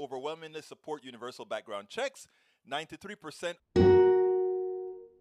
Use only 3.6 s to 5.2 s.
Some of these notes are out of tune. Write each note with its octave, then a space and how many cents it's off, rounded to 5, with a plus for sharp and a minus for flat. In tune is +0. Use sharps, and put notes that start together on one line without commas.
F#4 +0 A#4 +0